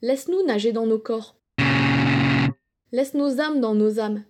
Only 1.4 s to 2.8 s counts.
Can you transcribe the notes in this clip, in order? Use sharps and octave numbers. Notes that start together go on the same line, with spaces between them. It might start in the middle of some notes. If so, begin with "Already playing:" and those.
A#2 C#3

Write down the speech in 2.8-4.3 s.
Laisse nos âmes dans nos âmes.